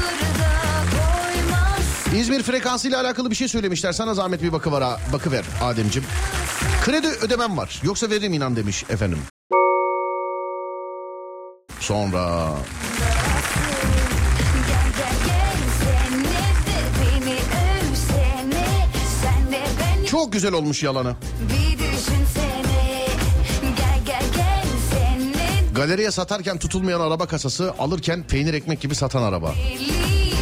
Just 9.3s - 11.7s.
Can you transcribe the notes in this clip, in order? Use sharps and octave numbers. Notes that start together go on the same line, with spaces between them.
F#4 B4 C#5 A#5 D6 C#7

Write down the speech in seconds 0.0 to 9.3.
İzmir frekansı ile alakalı bir şey söylemişler. Sana zahmet bir bakıver, bakıver Ademcim. Kredi ödemem var. Yoksa veririm inan demiş efendim.